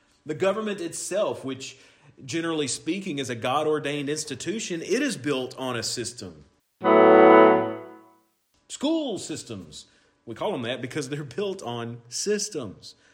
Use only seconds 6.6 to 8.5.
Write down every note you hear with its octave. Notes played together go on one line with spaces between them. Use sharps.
A2 F#3 B3 E4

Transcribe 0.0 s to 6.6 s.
The government itself, which generally speaking is a God ordained institution, it is built on a system.